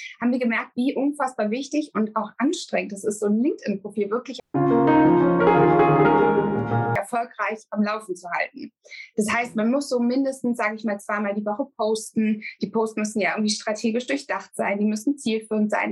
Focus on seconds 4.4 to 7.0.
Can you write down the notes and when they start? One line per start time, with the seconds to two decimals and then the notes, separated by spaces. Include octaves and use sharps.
4.54 C#3 F4
4.71 A#3
4.87 D#4
5.05 F3
5.21 C#4
5.38 C#4 A#4
5.47 G#4
5.54 D#3 F4
5.71 C#4
5.79 G#4
5.88 D#3
5.99 G#4
6.05 G#3 A#4
6.21 G#3
6.38 G#3
6.55 A#2
6.71 A#2